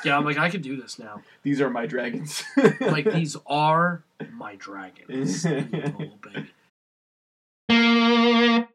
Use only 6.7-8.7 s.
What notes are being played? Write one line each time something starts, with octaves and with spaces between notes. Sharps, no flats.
A#3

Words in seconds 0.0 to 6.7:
yeah, I'm like I can do this now. These are my dragons. like these are my dragons. baby.